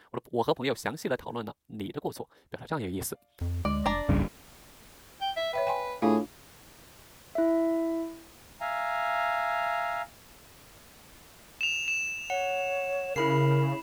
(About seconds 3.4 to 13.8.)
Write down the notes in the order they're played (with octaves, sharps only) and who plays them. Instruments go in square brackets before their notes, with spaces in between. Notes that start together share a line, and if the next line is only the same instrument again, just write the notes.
[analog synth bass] F2
[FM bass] D2 [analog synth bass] G#3 [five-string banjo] D5
[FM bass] F1 [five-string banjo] D4 D5 A#5
[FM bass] F1 [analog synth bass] C2 [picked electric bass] G2 C#3
[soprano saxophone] G5
E5
[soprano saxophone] B4 [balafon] C#5 E5 G5
[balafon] G5 G#5 C6
[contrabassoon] A2 [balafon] D4 F4 F5 [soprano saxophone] G#4
[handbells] E4 E5
[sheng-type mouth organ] E5 F5 G#5 A#5
[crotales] E7 F7
E7
[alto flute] C#5 [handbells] F#5
[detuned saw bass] C#3 [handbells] E4 B5 C7 [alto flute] A#4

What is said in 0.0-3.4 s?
我的我和朋友详细的讨论了你的过错，表达这样一个意思。